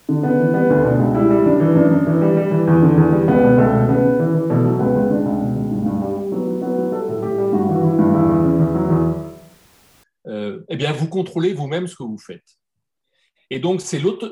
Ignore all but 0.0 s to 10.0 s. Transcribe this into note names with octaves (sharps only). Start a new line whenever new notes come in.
D3
C#3 B3
E3
G3 B3
D2
B2 D4
C#2
G3 E4
G3
F#2 D4
E3
F#2 D4
F#2
E3
G3
G3
E3
E2
D3
E2
G3
C#2 B3
B2
C#2 A3
B2
C#3 B3
C#3
E3
E3
B2 A3
F#3
C#2 B3
C#2
C#2 D4
C#2
B2
C#2
G2
G2
G3
G3
F#3 B3
F#3
F#3 B3
F#3
G3 A4
A2
A2 G4
G3
G2 F#4
E3
F#4
E3 E4
G2
E2 E4
E2
C#3
E2
F#3
E2